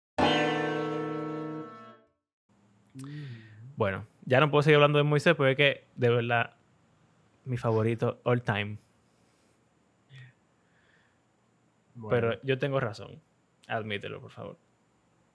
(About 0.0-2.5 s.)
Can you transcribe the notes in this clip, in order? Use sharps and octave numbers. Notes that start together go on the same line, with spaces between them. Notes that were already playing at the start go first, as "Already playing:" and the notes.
A#2 D#3 A3 B3 D4 F4 G#5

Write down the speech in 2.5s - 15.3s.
Bueno, ya no puedo seguir hablando de Moisés, porque es que de verdad mi favorito all time. Bueno, Pero yo tengo razón. Admítelo, por favor.